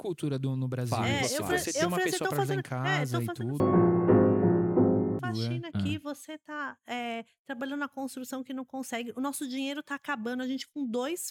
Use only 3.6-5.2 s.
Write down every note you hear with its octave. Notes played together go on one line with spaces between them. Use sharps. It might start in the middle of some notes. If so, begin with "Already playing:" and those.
Already playing: G#2 F#3 C4 F4 C#6
A#1
G#2 F#3 C4 F4
A#1
G#2 F#3 C4 F4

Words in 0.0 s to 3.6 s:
cultura do, no Brasil. Faz, É, você, eu você eu uma falei assim, pessoa tô pra fazendo, em casa é, tô e fazendo tudo.